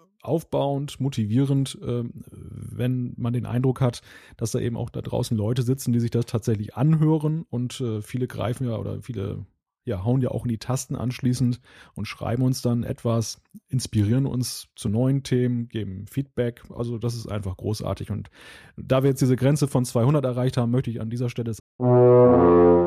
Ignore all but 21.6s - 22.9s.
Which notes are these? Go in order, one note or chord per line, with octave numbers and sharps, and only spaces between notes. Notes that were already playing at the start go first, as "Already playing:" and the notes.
B2
F2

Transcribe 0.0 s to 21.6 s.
aufbauend, motivierend, äh, wenn man den Eindruck hat, dass da eben auch da draußen Leute sitzen, die sich das tatsächlich anhören und äh, viele greifen ja oder viele ja, hauen ja auch in die Tasten anschließend und schreiben uns dann etwas, inspirieren uns zu neuen Themen, geben Feedback. Also das ist einfach großartig. Und da wir jetzt diese Grenze von 200 erreicht haben, möchte ich an dieser Stelle es